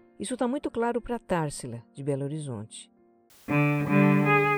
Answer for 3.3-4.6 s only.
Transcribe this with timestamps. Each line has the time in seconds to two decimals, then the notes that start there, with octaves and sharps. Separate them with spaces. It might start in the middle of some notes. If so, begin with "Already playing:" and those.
3.49 D3
3.88 D3 G3
4.26 G#4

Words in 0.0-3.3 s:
isso está muito claro para Társila, de Belo Horizonte.